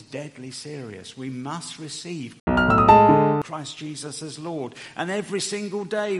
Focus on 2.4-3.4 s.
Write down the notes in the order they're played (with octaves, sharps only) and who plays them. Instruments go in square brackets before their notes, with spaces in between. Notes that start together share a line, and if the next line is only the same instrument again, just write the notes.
[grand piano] B1
F6
A2 E6
D#6
G#3 A5
D3